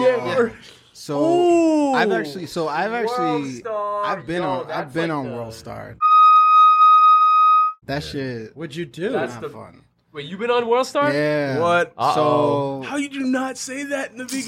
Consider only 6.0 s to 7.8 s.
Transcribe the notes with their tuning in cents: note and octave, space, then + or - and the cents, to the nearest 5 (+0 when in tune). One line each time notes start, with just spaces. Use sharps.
D#6 +15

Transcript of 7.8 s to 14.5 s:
That shit, What'd you do? That's not the- fun. Wait, you've been on World Star? Yeah. What? Uh-oh. So How you do not say that in the beginning?